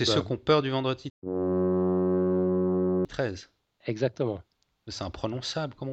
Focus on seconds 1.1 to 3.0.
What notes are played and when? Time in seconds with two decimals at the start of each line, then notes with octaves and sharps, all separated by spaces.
1.24 F#2